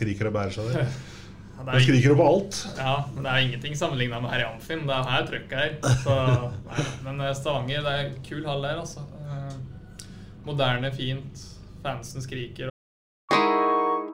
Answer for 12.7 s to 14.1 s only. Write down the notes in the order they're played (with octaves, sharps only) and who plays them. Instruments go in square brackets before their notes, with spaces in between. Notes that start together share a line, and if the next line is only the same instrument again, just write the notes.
[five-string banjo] G#3 G#4 [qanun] D#4 E4 [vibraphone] A#4 F#5 A#5 [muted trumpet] C#6